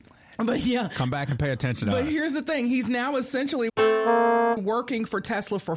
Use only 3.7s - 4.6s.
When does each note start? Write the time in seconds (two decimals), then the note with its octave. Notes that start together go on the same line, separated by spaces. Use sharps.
3.77 A3 C4 A4
4.06 A#3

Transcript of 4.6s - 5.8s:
working for Tesla for